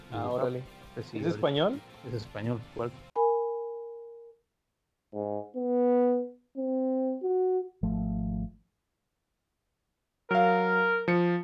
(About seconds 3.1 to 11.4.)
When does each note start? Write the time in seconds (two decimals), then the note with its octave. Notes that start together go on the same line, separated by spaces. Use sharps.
3.16 A#4 G#5 B5
5.13 G#2
5.56 B3
6.57 C4
7.23 F#4
7.83 G#1 F3 A3
10.31 F#3 A#4 F5
11.08 F3 C#7